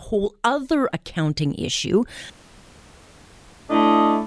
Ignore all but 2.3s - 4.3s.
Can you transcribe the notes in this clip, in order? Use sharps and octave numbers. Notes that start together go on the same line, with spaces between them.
A3 D4 E4 D#5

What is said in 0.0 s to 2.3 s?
a whole other accounting issue